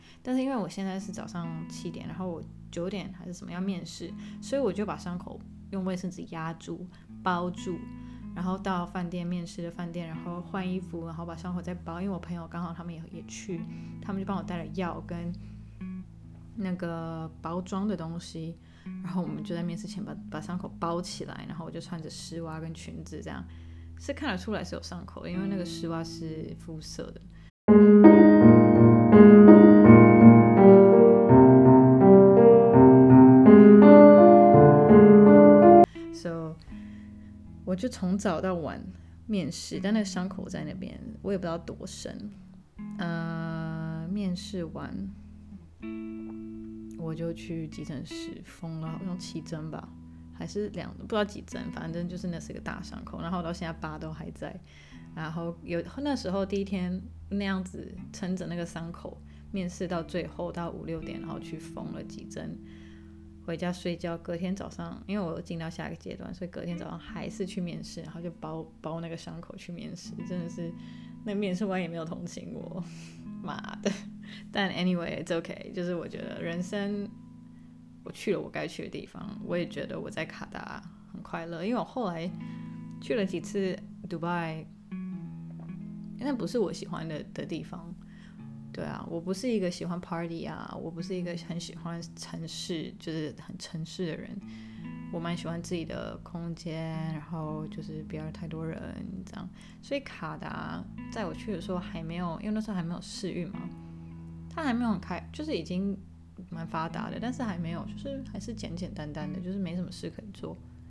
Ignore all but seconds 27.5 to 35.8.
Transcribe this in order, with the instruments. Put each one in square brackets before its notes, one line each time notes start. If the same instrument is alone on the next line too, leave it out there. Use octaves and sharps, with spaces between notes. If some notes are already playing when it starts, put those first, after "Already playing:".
[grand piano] G#3
D#4
A#2
A#2
G#3
D#4
A#2
A#2
G3
A#3
C3
C3
G3
A#3
C3
C3
G#3
D4
F4
D3
G#3
D4
F4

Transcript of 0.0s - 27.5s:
但是因为我现在是早上七点，然后我九点还是什么要面试，所以我就把伤口用卫生纸压住包住。然后到饭店面试的饭店，然后换衣服，然后把伤口再包。因为我朋友刚好他们也也去，他们就帮我带了药跟那个包装的东西。然后我们就在面试前把把伤口包起来，然后我就穿着丝袜跟裙子，这样是看得出来是有伤口的，因为那个丝袜是肤色的。